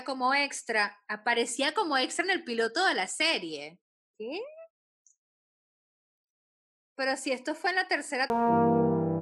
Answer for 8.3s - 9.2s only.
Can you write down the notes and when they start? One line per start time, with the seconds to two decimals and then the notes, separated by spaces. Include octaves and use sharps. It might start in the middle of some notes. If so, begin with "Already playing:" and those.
Already playing: A#3
8.48 G2 E3 G3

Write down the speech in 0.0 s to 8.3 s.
como extra, aparecía como extra en el piloto de la serie. ¿Qué? Pero si esto fue en la tercera